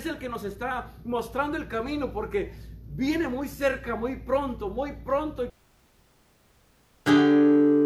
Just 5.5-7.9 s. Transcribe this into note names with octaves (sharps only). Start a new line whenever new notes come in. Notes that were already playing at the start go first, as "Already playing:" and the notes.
D3 G4 G#4